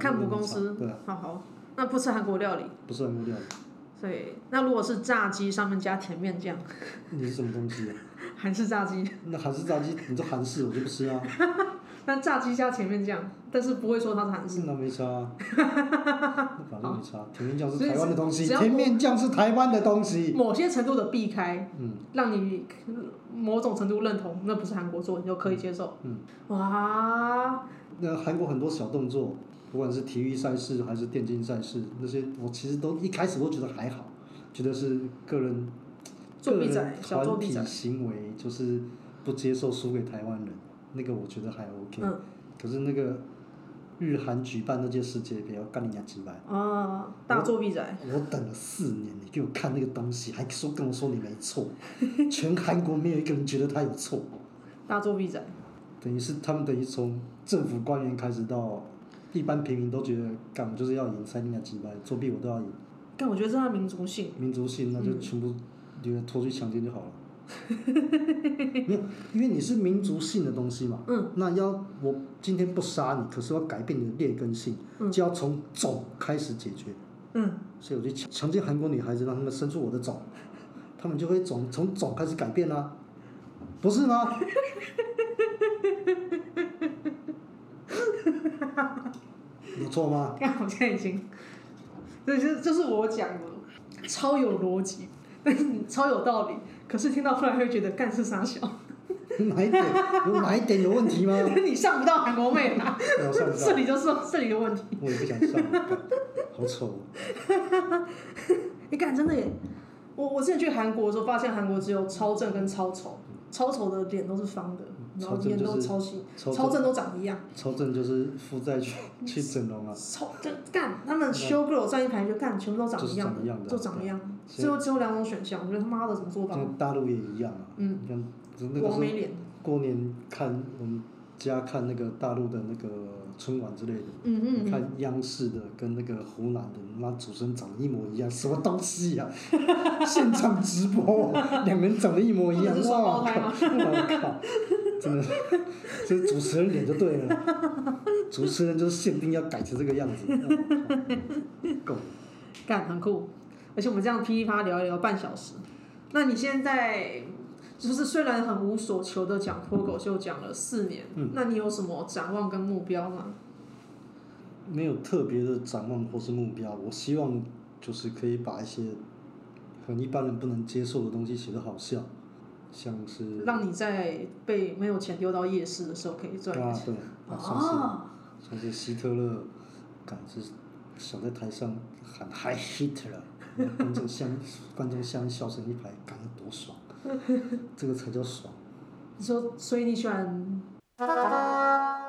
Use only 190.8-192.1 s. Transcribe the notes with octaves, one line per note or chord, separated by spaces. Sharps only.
B3
E4
B3
G#3
C#4